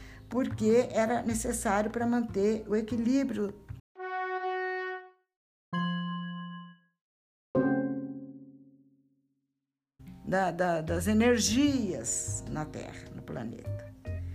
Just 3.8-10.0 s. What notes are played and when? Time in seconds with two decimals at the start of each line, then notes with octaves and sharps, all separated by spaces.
3.98 F#4
4.39 F#4
5.73 F3 C6 G#6 F#7
7.55 C#3 A3 C4 C#4 F#4 C5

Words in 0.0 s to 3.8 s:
porque era necessário para manter o equilíbrio